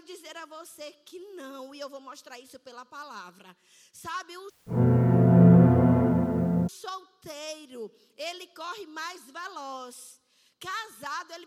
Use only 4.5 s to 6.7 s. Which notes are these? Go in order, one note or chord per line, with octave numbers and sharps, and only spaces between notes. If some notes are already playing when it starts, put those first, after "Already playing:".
F2 B2 F3 A3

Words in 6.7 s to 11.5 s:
solteiro, ele corre mais veloz. Casado, ele